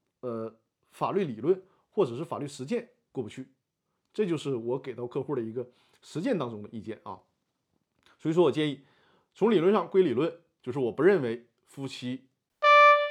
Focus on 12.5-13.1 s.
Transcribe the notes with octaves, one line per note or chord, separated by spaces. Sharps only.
D5